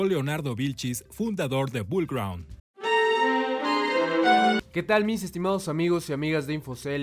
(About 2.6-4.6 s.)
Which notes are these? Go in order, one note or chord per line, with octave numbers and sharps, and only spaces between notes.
G4 A4 A#5
C4
D4 G#4 A#5 C6
E3 C5
G3 A3 F#5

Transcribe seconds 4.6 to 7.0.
¿Qué tal mis estimados amigos y amigas de Infocel?